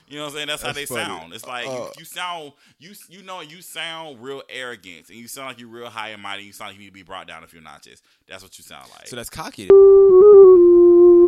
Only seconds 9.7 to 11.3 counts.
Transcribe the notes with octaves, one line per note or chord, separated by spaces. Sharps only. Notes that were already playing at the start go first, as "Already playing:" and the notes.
Already playing: G4
F#4
G#4
G4
F#4
F4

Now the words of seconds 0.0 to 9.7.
You know what I'm saying? That's, that's how they funny. sound. It's like uh, you, you, sound you you know you sound real arrogant and you sound like you're real high and mighty. You sound like you need to be brought down a few notches. That's what you sound like. So that's cocky.